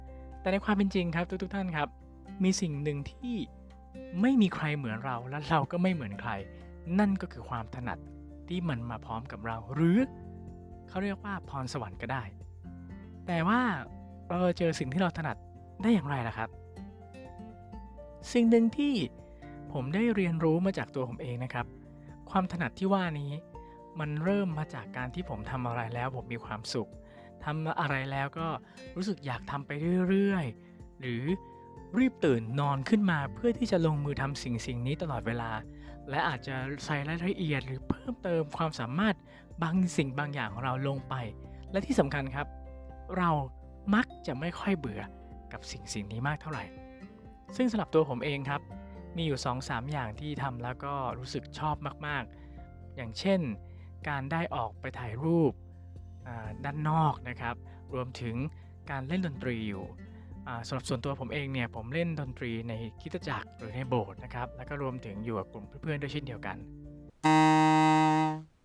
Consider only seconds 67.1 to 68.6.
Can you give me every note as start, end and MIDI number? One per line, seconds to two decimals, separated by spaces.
67.25 68.40 51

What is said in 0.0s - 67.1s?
แต่ในความเป็นจริงครับทุกๆท่านครับมีสิ่งหนึ่งที่ไม่มีใครเหมือนเราและเราก็ไม่เหมือนใครนั่นก็คือความถนัดที่มันมาพร้อมกับเรา หรือเขาเรียกว่าพรสวรรค์ก็ได้แต่ว่าเราเจอสิ่งที่เราถนัดได้อย่างไรล่ะครับสิ่งหนึ่งที่ผมได้เรียนรู้มาจากตัวผมเองนะครับความถนัดที่ว่านี้มันเริ่มมาจากการที่ผมทำอะไรแล้วผมมีความสุขทำอะไรแล้วก็รู้สึกอยากทำไปเรื่อยๆ หรือรีบตื่นนอนขึ้นมาเพื่อที่จะลงมือทำสิ่งสิ่งนี้ตลอดเวลาและอาจจะใส่รายละเอียดหรือเพิ่มเติมความสามารถบางสิ่งบางอย่างของเราลงไปและที่สำคัญครับเรามักจะไม่ค่อยเบื่อกับสิ่งสิ่งนี้มากเท่าไหร่ซึ่งสำหรับตัวผมเองครับ มีอยู่ 2-3 อย่างที่ทำแล้วก็รู้สึกชอบ มากๆ อย่างเช่นการได้ออกไปถ่ายรูปด้านนอกนะครับรวมถึงการเล่นดนตรีอยู่สำหรับส่วนตัวผมเองเนี่ยผมเล่นดนตรีในคิตจักรหรือในโบสถ์นะครับแล้วก็รวมถึงอยู่กับกลุ่มเพื่อนๆด้วยเช่นเดียวกัน